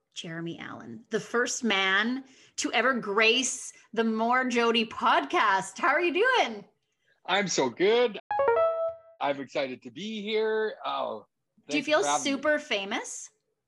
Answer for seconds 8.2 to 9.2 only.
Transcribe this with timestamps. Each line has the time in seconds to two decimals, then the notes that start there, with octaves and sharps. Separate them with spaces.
8.31 G#5
8.39 C#5
8.48 A#4
8.56 E5